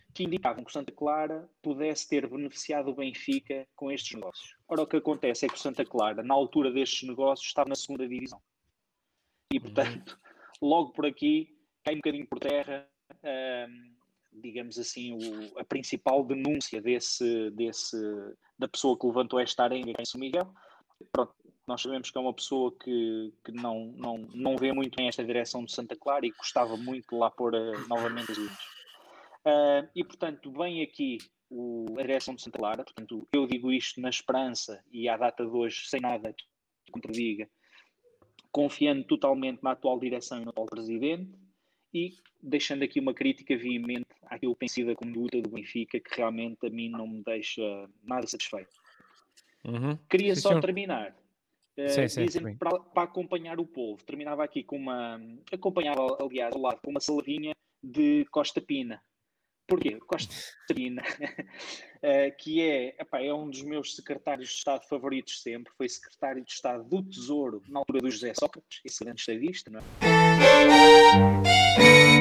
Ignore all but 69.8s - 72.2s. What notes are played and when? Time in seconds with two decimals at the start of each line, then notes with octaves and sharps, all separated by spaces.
70.01 E3 A4
70.38 D4 A4 C5 C#5
70.69 A#4 G5 A#5
71.13 G2
71.46 F5 F#5
71.76 D3 A#3 B4 A#6 C#7